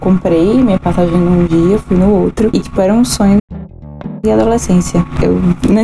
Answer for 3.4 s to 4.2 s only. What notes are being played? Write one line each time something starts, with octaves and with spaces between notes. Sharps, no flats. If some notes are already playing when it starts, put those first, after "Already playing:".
D2 E3 F3 G3
E1
D2
D#3 G3 A3 B3